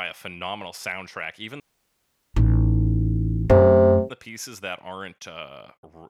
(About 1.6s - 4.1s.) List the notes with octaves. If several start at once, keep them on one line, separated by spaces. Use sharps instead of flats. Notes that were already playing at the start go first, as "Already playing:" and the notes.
A1 D#4
F#2 C3 A3